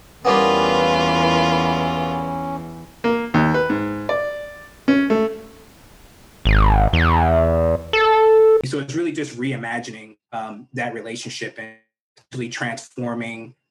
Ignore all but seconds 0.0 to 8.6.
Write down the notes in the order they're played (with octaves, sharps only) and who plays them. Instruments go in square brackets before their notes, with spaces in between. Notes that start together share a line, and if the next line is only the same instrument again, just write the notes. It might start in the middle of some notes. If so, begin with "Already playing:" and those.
[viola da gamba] E2 E3 [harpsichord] G3 A#3 B3 [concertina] C#4 [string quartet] F4 B4
[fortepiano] A#3
D#2
B4
G#2
D5
C#4
A3
[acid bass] G#1
E2
A4